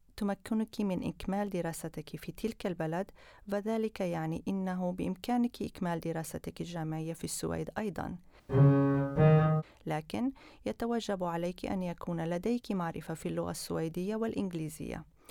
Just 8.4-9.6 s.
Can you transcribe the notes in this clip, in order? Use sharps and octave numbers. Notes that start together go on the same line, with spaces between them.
C#3
D#3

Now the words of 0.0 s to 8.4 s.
تمكنك من إكمال دراستك في تلك البلد وذلك يعني إنه بإمكانك إكمال دراستك الجامعية في السويد أيضا.